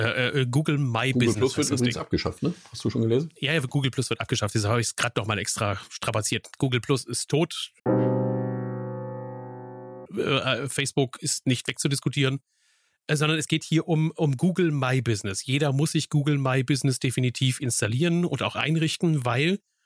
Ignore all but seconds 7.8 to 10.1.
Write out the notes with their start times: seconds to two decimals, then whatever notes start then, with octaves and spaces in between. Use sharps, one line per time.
7.86 B2 G3 C4 D#4